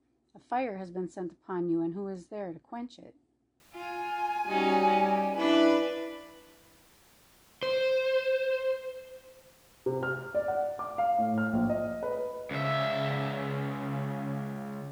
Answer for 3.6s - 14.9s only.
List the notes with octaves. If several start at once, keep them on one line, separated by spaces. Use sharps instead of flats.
F4 G#5
G3 C#4 D#4 F#4
G4
D4 E4 B4
C5
C3
F6
D5
F#5
D6
F5
A2
F6
A#1
D#5
B4
C#2 C#3 E5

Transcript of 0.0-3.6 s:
A fire has been sent upon you, and who is there to quench it?